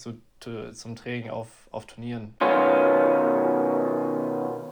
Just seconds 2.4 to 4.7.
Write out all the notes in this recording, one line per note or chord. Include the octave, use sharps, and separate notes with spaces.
B2 D#3 B3 C#4 F4